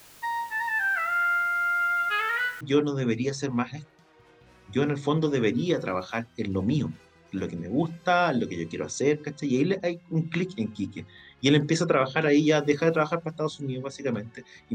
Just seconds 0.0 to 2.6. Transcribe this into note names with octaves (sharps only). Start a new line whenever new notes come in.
A#5
A5
A#5
A5
G5
E5
F5
G#4
A4
A#4
B4